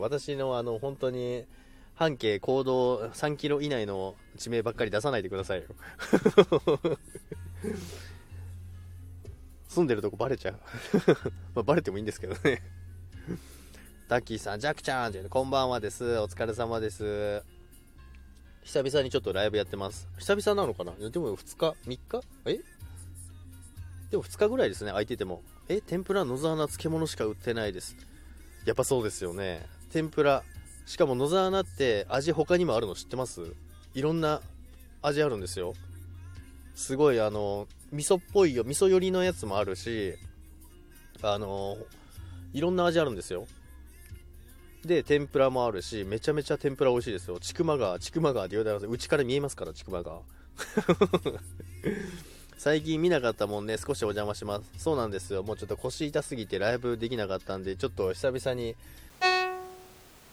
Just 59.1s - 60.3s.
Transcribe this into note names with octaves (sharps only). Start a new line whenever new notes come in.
F#4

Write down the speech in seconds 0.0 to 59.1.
私のあの、本当に、半径行動3キロ以内の地名ばっかり出さないでくださいよ。住んでるとこバレちゃう。まあ、バレてもいいんですけどねタッキーさん、ジャクちゃんってこんばんはです。お疲れ様です。久々にちょっとライブやってます。久々なのかな？でも2日 ?3 日？え？でも2日ぐらいですね、空いてても。え天ぷら野沢菜漬物しか売ってないです。やっぱそうですよね。天ぷら。しかも野沢菜って味他にもあるの知ってます？いろんな味あるんですよ。すごいあの、味噌っぽいよ、味噌寄りのやつもあるし、あの、いろんな味あるんですよ。で、天ぷらもあるし、めちゃめちゃ天ぷら美味しいですよ。ちくま川、ちくま川って言われてます。うちから見えますから、ちくま川。最近見なかったもんね、少しお邪魔します。そうなんですよ。もうちょっと腰痛すぎてライブできなかったんで、ちょっと久々に、